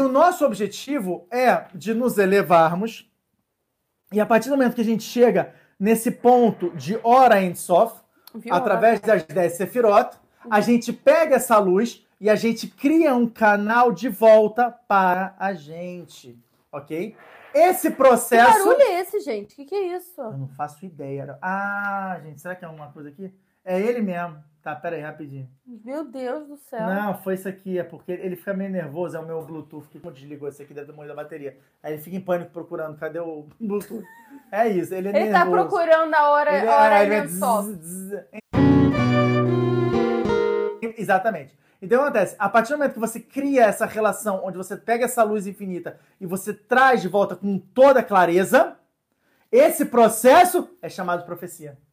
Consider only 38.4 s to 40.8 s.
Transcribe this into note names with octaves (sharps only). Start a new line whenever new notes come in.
F#2 B2 D3 C#4
G#2 B2 F#4 D5
F4
A#3 G4 B4
G#3 A#4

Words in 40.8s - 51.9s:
Exatamente. Então o que acontece? A partir do momento que você cria essa relação, onde você pega essa luz infinita e você traz de volta com toda clareza, esse processo é chamado de profecia.